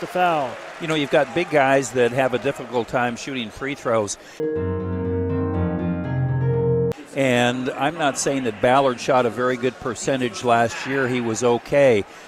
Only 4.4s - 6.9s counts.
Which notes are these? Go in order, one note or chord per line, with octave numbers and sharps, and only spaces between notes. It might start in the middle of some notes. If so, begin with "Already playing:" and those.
Already playing: D#3 G#4 A#4
F#2 C4
F#2
A#3
F#2
D#3 C4
F2 C#4
F2 F4
C3 G#4
C3
A#4
C3